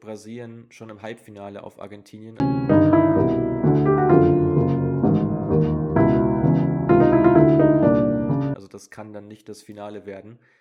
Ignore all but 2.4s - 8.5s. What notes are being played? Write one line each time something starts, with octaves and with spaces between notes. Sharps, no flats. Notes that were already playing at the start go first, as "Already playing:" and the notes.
Already playing: D2 C3 E3 C#4
G1 G2 D#3 D#4
E4
C2 B2
D2 D3
G4
F#4
F#1 F2 D3 F4
F#1 F#2 C#3
A1 G#2 D#3
E1 D#2 D#3
C#2 B2 E4
E1 E2 C#3
C#2 C3 D#3 F4
D#4
E4
F4
D2 D3 E4
D#4
C2 A#2 D4
C#3